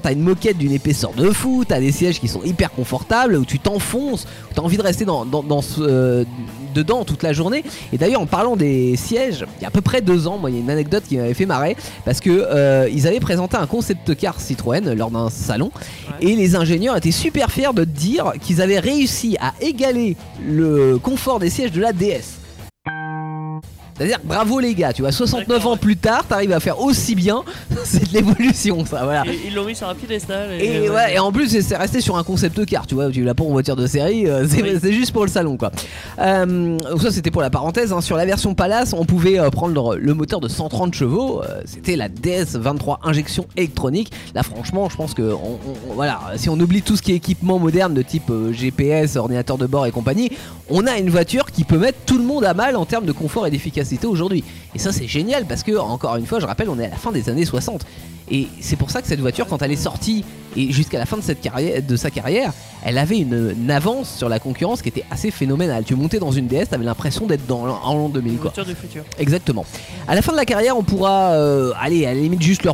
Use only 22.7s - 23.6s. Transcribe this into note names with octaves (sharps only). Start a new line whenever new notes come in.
D#3 G5 G6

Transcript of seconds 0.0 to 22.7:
T'as une moquette d'une épaisseur de fou, t'as des sièges qui sont hyper confortables, où tu t'enfonces, où t'as envie de rester dans, dans- dans ce, euh, dedans toute la journée. Et d'ailleurs, en parlant des sièges, il y a à peu près deux ans, moi, il y a une anecdote qui m'avait fait marrer parce que euh, ils avaient présenté un concept car Citroën lors d'un salon et les ingénieurs étaient super fiers de dire qu'ils avaient réussi à égaler le confort des sièges de la DS.